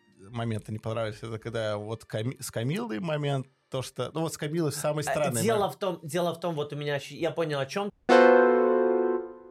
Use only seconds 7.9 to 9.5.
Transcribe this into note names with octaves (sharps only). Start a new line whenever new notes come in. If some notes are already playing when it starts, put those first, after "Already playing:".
B3 F4 F#4 A4 B4 C5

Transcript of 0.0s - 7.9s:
моменты не понравились. Это когда вот Ками- с Камилой момент, то, что... Ну, вот с Камилой самый А, странный Дело момент. в том, дело в том, вот у меня, я понял, о чем